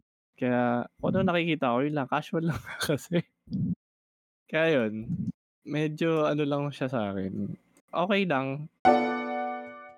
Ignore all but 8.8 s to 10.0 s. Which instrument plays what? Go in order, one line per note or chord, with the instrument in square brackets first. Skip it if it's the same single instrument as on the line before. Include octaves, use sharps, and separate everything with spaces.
[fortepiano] B3 F4 A4 [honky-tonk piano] D5 F#5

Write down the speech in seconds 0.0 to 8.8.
Kaya kung ano nakikita ko, yun lang. Casual lang kasi. Kaya yun, medyo ano lang siya sa akin. Okay lang.